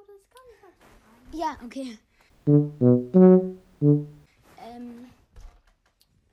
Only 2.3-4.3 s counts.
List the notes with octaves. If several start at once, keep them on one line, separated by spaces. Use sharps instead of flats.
D3
B2
F#3
D3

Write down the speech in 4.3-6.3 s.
Ähm,